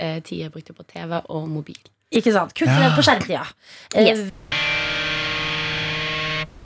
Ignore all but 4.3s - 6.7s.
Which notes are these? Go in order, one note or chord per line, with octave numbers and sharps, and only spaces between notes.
D#3 D4